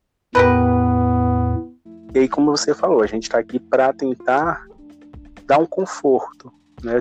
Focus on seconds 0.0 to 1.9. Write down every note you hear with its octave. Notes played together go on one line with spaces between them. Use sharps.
E2 A2 B3 G4 A#4 B4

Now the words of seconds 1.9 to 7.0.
E aí, como você falou, a gente está aqui para tentar dar um conforto, né?